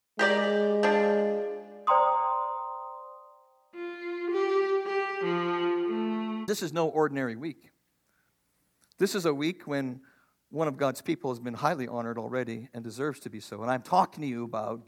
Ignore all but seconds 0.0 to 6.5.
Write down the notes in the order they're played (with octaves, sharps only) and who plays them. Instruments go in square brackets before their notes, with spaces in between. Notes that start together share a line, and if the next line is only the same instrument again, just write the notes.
[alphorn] G#3 [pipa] G4 A#4 D5
[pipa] F3 D4
[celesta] C5 D5 G5 A#5 C6 D#6
[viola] F4
G4
G4
F3
A3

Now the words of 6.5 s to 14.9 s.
this is no ordinary week. This is a week when one of God's people has been highly honored already and deserves to be so. And I'm talking to you about